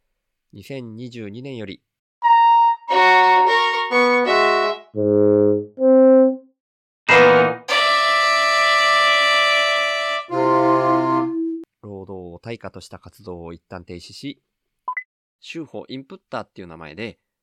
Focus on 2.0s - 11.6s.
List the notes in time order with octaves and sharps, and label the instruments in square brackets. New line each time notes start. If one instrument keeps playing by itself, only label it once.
[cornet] A#5
[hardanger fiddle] F#4 C#5 [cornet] A#5
[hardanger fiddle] A#4 C#6
[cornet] B3 [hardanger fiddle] C#6
[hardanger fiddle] G#3 E5 [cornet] F#4
[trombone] G#2
C4
[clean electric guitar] A#2 E3 D#4 [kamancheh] B3 A#4 [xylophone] B5 C7 E7
[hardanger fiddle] D5 E5
[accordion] C3 F4 [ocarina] E4